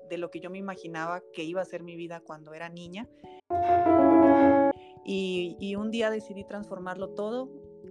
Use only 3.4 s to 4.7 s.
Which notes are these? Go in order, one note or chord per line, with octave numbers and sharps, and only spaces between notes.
F4
F4
E4
C#4
E4
C#4
C#4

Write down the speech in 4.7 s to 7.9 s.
Y un día decidí transformarlo todo,